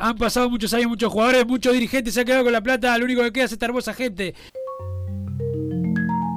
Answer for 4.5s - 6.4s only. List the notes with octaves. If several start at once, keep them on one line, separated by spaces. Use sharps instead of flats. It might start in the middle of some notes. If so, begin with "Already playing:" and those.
C5
C#6
F#2
G3
C3
A#4
D#4
F3
A3
G#6
A#5
G#5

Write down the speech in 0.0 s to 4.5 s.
Han pasado muchos años, muchos jugadores, muchos dirigentes se han quedado con la plata. Lo único que queda es esta hermosa gente,